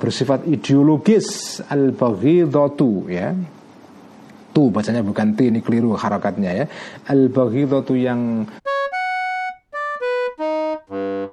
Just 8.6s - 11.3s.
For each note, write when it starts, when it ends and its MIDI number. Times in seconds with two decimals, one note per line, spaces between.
8.66 8.86 73
8.93 9.49 78
9.74 9.95 74
10.01 10.27 71
10.39 10.73 63
10.90 11.24 43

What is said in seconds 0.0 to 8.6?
bersifat ideologis. Al baghidatu ya tu bacanya bukan t ini keliru harakatnya ya al baghidatu yang